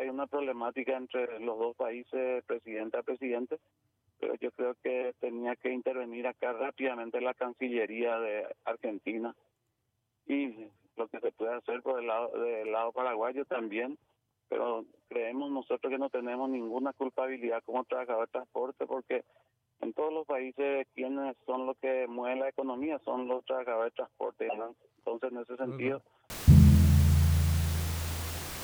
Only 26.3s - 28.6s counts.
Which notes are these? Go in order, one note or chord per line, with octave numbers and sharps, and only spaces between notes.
E2 C#3 E3 G#3